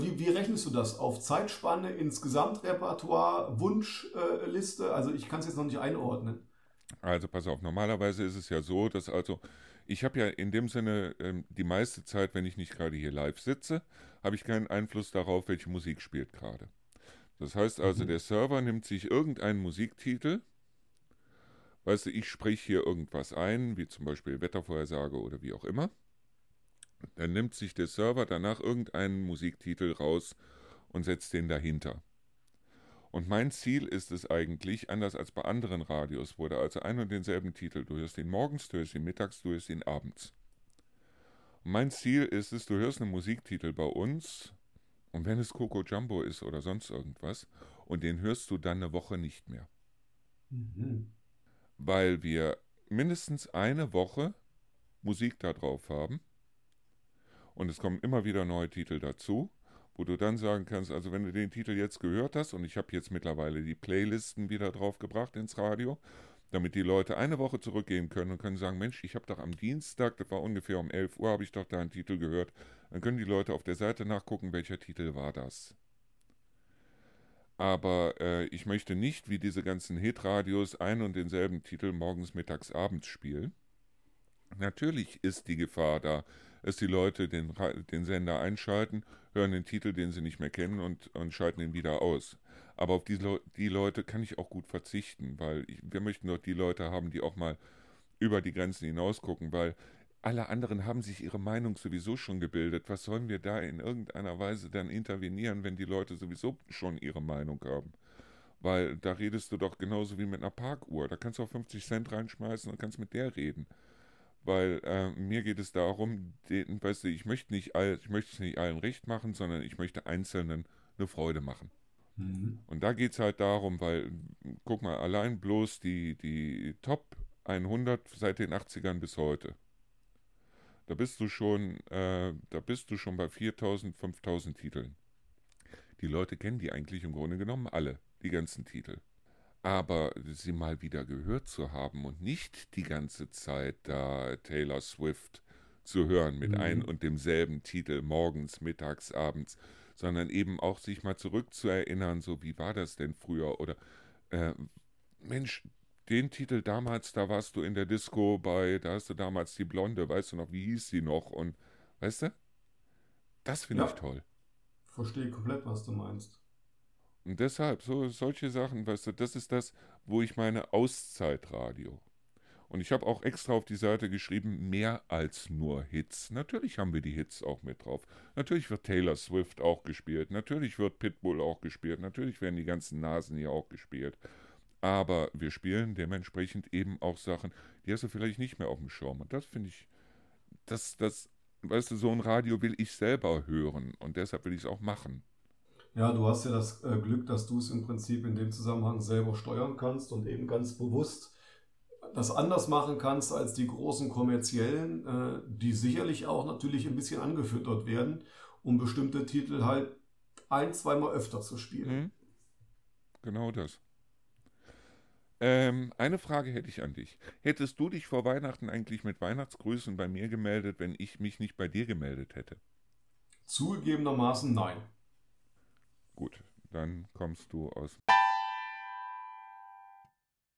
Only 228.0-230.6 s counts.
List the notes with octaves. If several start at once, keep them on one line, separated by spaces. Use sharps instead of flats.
G5 A5 B5 A6